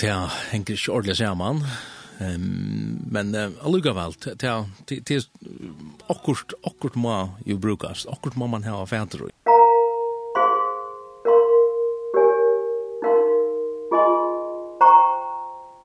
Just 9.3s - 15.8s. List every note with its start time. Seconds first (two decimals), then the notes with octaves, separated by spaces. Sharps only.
9.46 A#4 F5 A#5
10.35 G#4 C5 F5 C6
11.25 A#4 F5 C6
12.14 G4 A#4 C#5 G#5
13.02 D#4 A#4 F5 C6
13.91 F4 G#4 D#5 G#5 C6
14.81 C5 G5 A#5 C#6